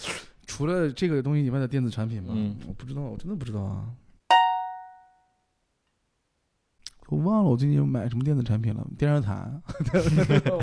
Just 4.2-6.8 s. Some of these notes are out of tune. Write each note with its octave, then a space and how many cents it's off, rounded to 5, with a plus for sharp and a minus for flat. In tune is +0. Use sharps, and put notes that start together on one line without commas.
F#5 +0 A#5 +0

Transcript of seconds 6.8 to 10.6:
我忘了我最近买什么电子产品了。电热毯，